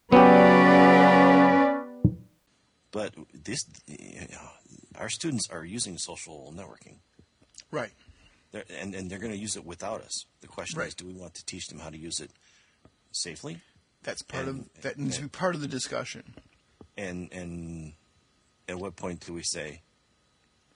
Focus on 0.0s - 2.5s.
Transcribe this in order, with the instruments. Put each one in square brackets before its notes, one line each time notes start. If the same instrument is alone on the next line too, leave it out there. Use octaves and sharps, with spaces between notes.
[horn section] C#3 F#3 [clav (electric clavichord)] B3 G4 [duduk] C#4 [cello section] B4 D5